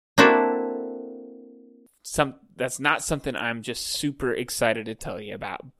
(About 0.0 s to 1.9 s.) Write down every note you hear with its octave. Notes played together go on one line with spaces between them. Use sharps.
A#3 C4 D4 E4 F#4 A4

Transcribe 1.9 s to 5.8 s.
some that's not something I'm just super excited to tell you about.